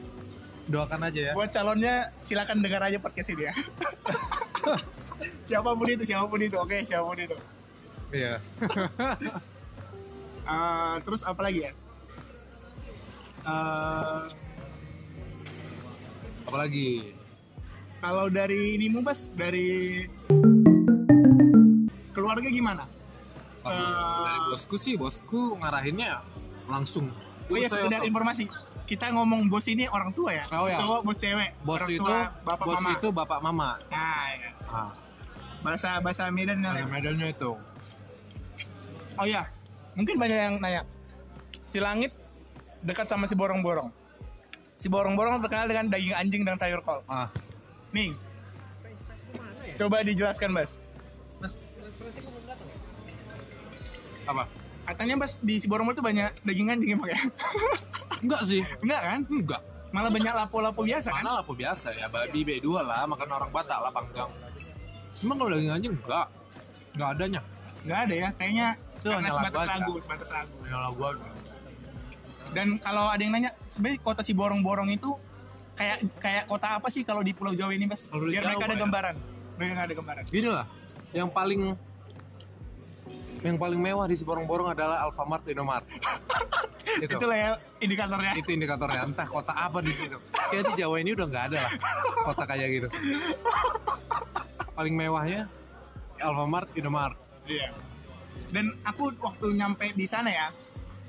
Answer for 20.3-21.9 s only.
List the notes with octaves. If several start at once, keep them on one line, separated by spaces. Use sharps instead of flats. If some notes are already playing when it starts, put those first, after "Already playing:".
Already playing: D3 G4
A3
F3 D#4
A#3
C3 D4
C4
C3
D4
A3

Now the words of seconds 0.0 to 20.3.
Doakan aja ya. Buat calonnya silakan dengar aja podcast ini ya. siapa pun itu, siapa pun itu, oke, siapa pun itu. Iya Eh, terus apa lagi ya? Eh, apalagi kalau dari ini Mubas, dari